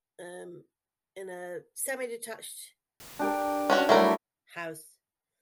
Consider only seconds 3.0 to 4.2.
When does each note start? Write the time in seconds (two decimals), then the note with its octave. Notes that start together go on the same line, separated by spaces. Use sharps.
3.19 D4 G4 A#4
3.70 C#4 D4 F#4
3.89 F#3 G3 A3 E4 F4 A#4